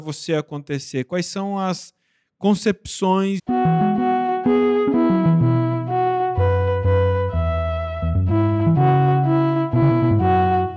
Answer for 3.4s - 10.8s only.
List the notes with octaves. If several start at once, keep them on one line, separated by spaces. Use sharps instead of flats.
B3 F#4
E3
G#3
B3 F#4
B3 G#4
C#4
B3 E4
F#3
E3
B2 E4
F#4
F#2 B4
F#2 B4
E2 E5
E2
F#2
G#2 E4
E3
C#3 F#4
E4
B2 E4
C#3
B2
B2
G#2
F#2 F#4